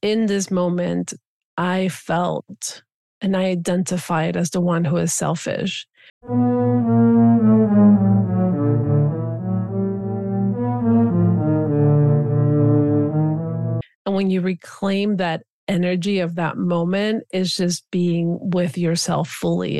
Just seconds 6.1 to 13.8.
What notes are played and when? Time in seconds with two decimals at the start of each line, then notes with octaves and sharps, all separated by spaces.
6.28 A#2 B3
6.56 A#2
6.85 A#2 A#3
7.14 A#2
7.42 A#2 A3
7.71 A2 G#3
7.99 A2 G3
8.28 A2 F#3
8.56 A#2 D3
8.85 A2 D3
9.13 A#2 E3
9.43 A2 F#3
9.71 A2 G3
9.99 A2 G3
10.28 A#2
10.56 A#2 B3
10.85 A2 A#3
11.14 A2 F3
11.42 A2 D#3
11.71 A2 D3
12.00 A#2
12.28 A#2 D3
12.56 A#2
12.85 A2
13.13 A2 D#3
13.42 A#2 E3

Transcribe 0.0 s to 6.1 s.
In this moment, I felt and I identified as the one who is selfish.